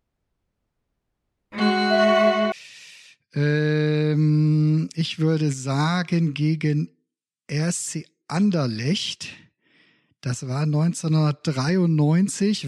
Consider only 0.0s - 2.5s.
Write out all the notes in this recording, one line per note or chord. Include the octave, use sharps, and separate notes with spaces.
G#3 F#4
E5